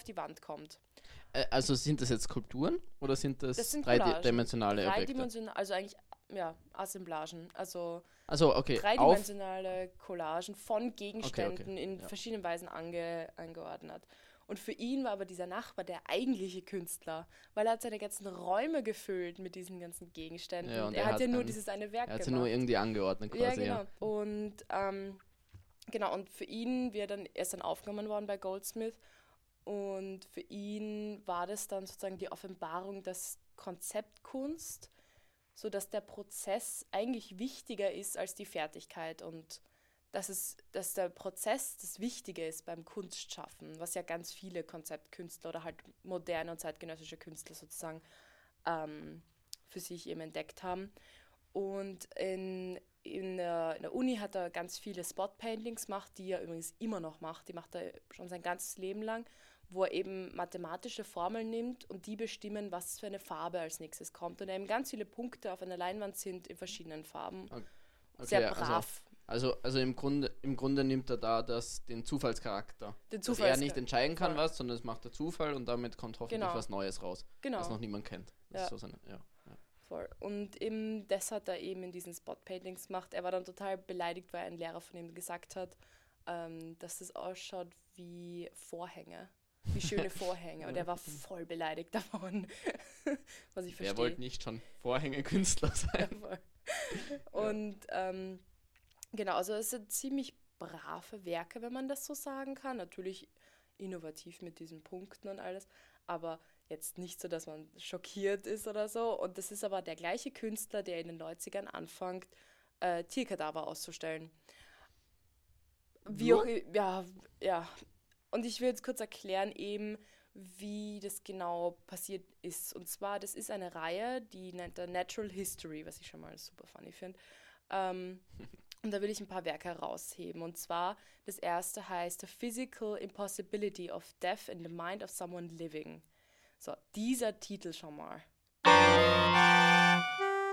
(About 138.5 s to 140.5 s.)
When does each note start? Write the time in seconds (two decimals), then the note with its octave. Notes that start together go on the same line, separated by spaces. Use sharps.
138.66 F#2 F3 D4 B4 G5 A#5 C#6 D6
138.97 D#5
139.34 F#5 G5 A5 D6
140.20 G4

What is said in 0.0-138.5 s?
die Wand kommt. Also sind das jetzt Skulpturen oder sind das, das sind dreidimensionale Objekte? Dreidimensionale, also eigentlich ja, Assemblagen. Also, also okay, dreidimensionale Collagen von Gegenständen okay, okay. in ja. verschiedenen Weisen ange, angeordnet. Und für ihn war aber dieser Nachbar der eigentliche Künstler, weil er hat seine ganzen Räume gefüllt mit diesen ganzen Gegenständen. Ja, und er, er, hat ja nur ein, dieses eine Werk Er hat sie nur irgendwie angeordnet quasi. Ja, genau. Ja. Und ähm, genau, und für ihn, wie er dann, er ist dann aufgenommen worden bei Goldsmith und für ihn war das dann sozusagen die Offenbarung, dass Konzeptkunst, so dass der Prozess eigentlich wichtiger ist als die Fertigkeit und dass, es, dass der Prozess das Wichtige ist beim Kunstschaffen, was ja ganz viele Konzeptkünstler oder halt moderne und zeitgenössische Künstler sozusagen ähm, für sich eben entdeckt haben. Und in, in, der, in der Uni hat er ganz viele Spot-Paintings gemacht, die er übrigens immer noch macht. Die macht er schon sein ganzes Leben lang, wo er eben mathematische Formeln nimmt und die bestimmen, was für eine Farbe als nächstes kommt. Und eben ganz viele Punkte auf einer Leinwand sind in verschiedenen Farben. Okay. Sehr brav. Also also, also im, Grunde, im Grunde nimmt er da das, den Zufallscharakter. Den Zufalls dass er nicht entscheiden kann, was, sondern es macht der Zufall und damit kommt hoffentlich genau. was Neues raus. Genau. Was noch niemand kennt. Das ja. So seine, ja. Und eben das hat er eben in diesen Spot-Paintings gemacht. Er war dann total beleidigt, weil ein Lehrer von ihm gesagt hat, ähm, dass das ausschaut wie Vorhänge wie schöne Vorhänge. Und er war voll beleidigt davon, was ich verstehe. Er wollte nicht schon Vorhänge-Künstler sein. Ja, und ähm, Genau, also es sind ziemlich brave Werke, wenn man das so sagen kann. Natürlich innovativ mit diesen Punkten und alles, aber jetzt nicht so, dass man schockiert ist oder so. Und das ist aber der gleiche Künstler, der in den 90ern anfängt, äh, Tierkadaver auszustellen. Wie auch, ja, ja. Und ich will jetzt kurz erklären eben, wie das genau passiert ist. Und zwar, das ist eine Reihe, die nennt er Natural History, was ich schon mal super funny finde. Ähm, Und da will ich ein paar Werke herausheben. Und zwar, das erste heißt The Physical Impossibility of Death in the Mind of Someone Living. So, dieser Titel schon mal.